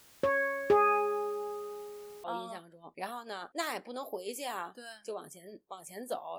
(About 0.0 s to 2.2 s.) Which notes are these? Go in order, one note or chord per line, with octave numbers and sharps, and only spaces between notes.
C#5
G#4